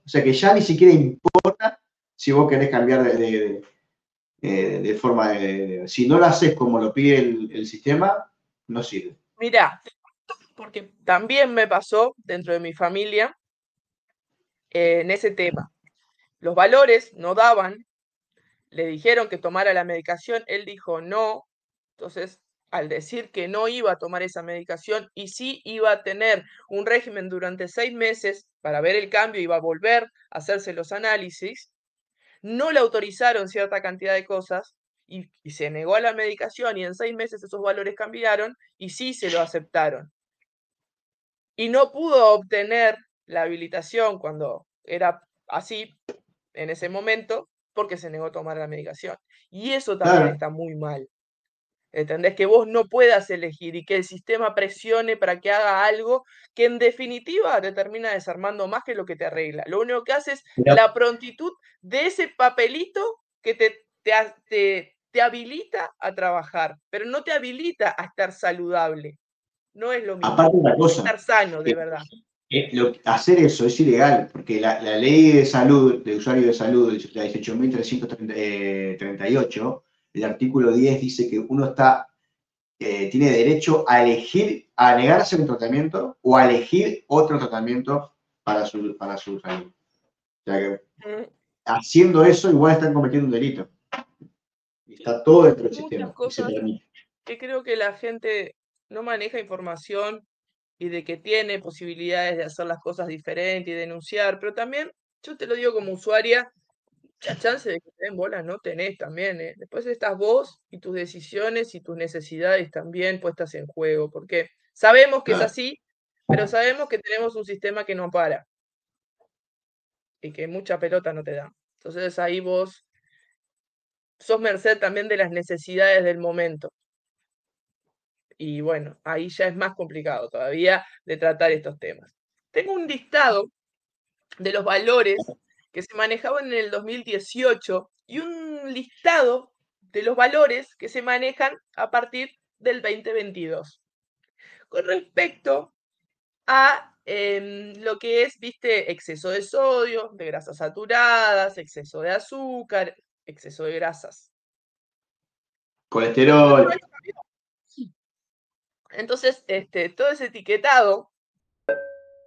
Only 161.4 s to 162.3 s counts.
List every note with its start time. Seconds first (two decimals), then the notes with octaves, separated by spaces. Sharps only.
161.69 C#5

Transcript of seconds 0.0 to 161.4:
o sea que ya ni siquiera importa si vos querés cambiar de, de, forma de, Si no lo haces como lo pide el, sistema, no sirve. Mira, porque también me pasó dentro de mi familia en ese tema. Los valores no daban, le dijeron que tomara la medicación, él dijo no, entonces al decir que no iba a tomar esa medicación y sí iba a tener un régimen durante seis meses para ver el cambio, iba a volver a hacerse los análisis, no le autorizaron cierta cantidad de cosas y, se negó a la medicación y en seis meses esos valores cambiaron y sí se lo aceptaron. Y no pudo obtener la habilitación cuando era así en ese momento porque se negó a tomar la medicación. Y eso también está muy mal. ¿Entendés? Que vos no puedas elegir y que el sistema presione para que haga algo que en definitiva te termina desarmando más que lo que te arregla. Lo único que hace es la prontitud de ese papelito que te, te, te, habilita a trabajar, pero no te habilita a estar saludable. No es lo mismo. Aparte una cosa, estar sano, de verdad. Hacer eso es ilegal, porque la, la, ley de salud, de usuario de salud, la 18.338, el artículo 10 dice que uno está, eh, tiene derecho a elegir, a negarse un tratamiento o a elegir otro tratamiento para su, para su salud. O sea que haciendo eso igual están cometiendo un delito. está todo dentro del sistema. que creo que la gente no maneja información y de que tiene posibilidades de hacer las cosas diferentes y denunciar, pero también, yo te lo digo como usuaria, la chance de que te den bolas no tenés también. ¿eh? Después estás vos y tus decisiones y tus necesidades también puestas en juego, porque sabemos que es así, pero sabemos que tenemos un sistema que no para y que mucha pelota no te da. Entonces ahí vos sos merced también de las necesidades del momento. Y bueno, ahí ya es más complicado todavía de tratar estos temas. Tengo un listado de los valores que se manejaban en el 2018 y un listado de los valores que se manejan a partir del 2022. Con respecto a em, lo que es, viste, exceso de sodio, de grasas saturadas, exceso de azúcar, exceso de grasas. Colesterol. Entonces, este, todo ese etiquetado